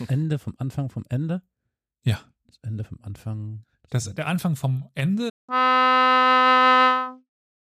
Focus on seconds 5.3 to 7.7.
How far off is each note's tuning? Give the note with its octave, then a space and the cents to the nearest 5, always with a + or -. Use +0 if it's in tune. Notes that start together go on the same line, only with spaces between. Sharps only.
C4 -40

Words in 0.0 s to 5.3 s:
Ende vom Anfang vom Ende? Ja. Das Ende vom Anfang. Das, der Anfang vom Ende